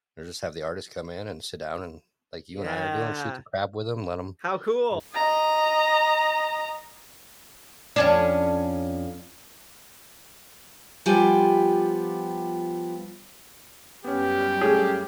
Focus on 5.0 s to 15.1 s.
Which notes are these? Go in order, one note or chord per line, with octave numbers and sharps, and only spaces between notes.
D#5 A#5
F2 C#4 D4
F3 G3 B3 F4 G4 G#5
F#2 G3 B3 C#4 G4
A3 C#4 G#4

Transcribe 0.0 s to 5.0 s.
or just have the artist come in and sit down and like you and i are doing shoot the crab with them let them how cool.